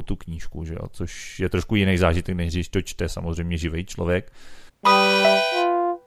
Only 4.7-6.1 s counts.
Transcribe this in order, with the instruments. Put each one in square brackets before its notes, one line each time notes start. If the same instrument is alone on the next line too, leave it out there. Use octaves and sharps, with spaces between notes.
[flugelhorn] G3 [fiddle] B4 G5 [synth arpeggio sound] B5 D#6
[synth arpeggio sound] E5
[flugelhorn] F4